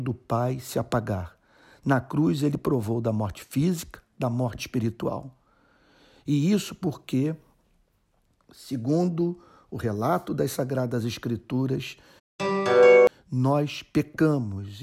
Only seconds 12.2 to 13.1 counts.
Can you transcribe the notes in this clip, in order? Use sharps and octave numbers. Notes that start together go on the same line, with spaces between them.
G3
B2
C#5